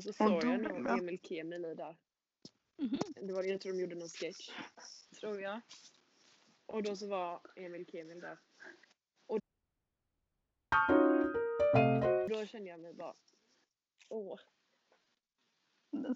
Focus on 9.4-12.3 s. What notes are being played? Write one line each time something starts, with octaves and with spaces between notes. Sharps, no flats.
A5 C#6 D#6 F6 G6
C#4 D#4 F4 F#4 C#5
A#4
D5
C3 A3 D#5 F5 D#7
F#4 C5 D#5